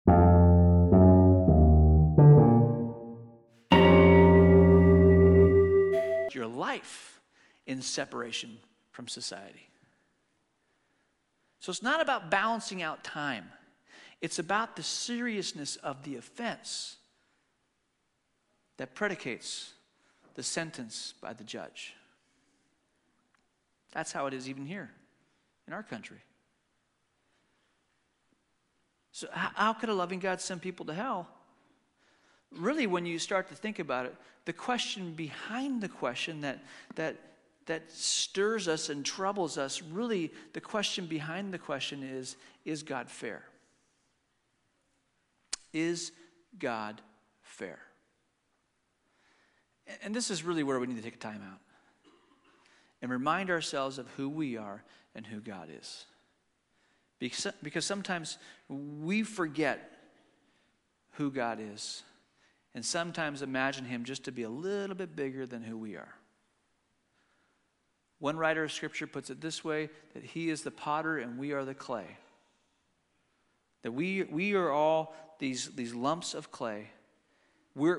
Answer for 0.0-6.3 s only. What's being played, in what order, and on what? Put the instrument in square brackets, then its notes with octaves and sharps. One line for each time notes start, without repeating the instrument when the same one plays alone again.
[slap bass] F2
F#2
D#2
D3
A#2
[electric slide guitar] F2 C#4 A#5 [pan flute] G4
[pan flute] E5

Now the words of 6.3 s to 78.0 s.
of your life in separation from society. So it's not about balancing out time, it's about the seriousness of the offense that predicates the sentence by the judge. That's how it is even here in our country. So, how could a loving God send people to hell? Really, when you start to think about it, the question behind the question that, that, that stirs us and troubles us, really, the question behind the question is Is God fair? Is God fair? And this is really where we need to take a time out and remind ourselves of who we are and who God is. Because, sometimes we forget who God is and sometimes imagine Him just to be a little bit bigger than who we are. One writer of Scripture puts it this way that He is the potter and we are the clay. That we, we are all these, these lumps of clay. We're,